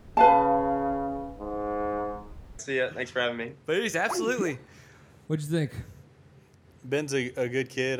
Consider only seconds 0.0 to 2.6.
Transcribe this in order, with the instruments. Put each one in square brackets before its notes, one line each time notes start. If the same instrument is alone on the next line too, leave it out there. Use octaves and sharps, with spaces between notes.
[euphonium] C#3 [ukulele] B4 F5 A5
[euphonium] G#2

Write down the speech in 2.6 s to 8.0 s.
see ya. Thanks for having me. Peace. Absolutely. What'd you think? Ben's a, a good kid.